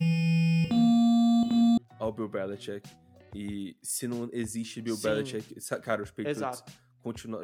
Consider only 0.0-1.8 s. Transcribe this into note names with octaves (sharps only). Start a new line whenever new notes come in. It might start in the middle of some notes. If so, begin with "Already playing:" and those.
Already playing: E3
A#3
A#3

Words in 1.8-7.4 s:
ao Bill Belichick. E se não existe Bill Sim. Belichick, cara, os Patriots Exato. continuam.